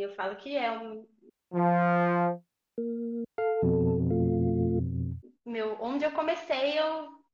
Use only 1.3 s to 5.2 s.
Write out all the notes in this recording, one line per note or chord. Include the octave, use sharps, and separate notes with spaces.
F3
A#3
A4 F5
F2 B2
A3 F4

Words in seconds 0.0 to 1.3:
Eu falo que é o